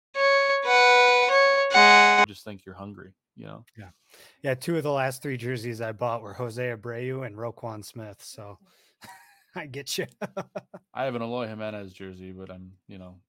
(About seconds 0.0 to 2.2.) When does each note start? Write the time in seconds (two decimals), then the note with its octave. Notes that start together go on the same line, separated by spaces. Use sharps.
0.17 C#5
0.65 B4 F#5
1.31 C#5
1.72 G#3 F#5